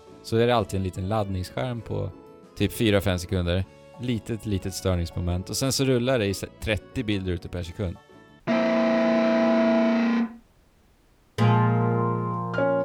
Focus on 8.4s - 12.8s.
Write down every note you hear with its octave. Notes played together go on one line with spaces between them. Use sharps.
A#3 C4 E4
A#2 F3 G#3
C#4 F6